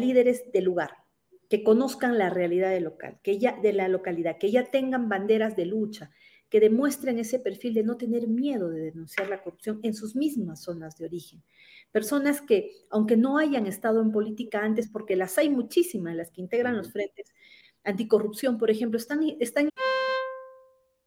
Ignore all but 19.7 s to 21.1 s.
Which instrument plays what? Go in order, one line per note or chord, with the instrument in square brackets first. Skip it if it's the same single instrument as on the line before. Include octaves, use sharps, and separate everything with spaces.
[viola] C5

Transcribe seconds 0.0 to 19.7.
líderes del lugar, que conozcan la realidad del local, que ya, de la localidad, que ya tengan banderas de lucha, que demuestren ese perfil de no tener miedo de denunciar la corrupción en sus mismas zonas de origen. Personas que, aunque no hayan estado en política antes, porque las hay muchísimas, las que integran los frentes anticorrupción, por ejemplo, están, están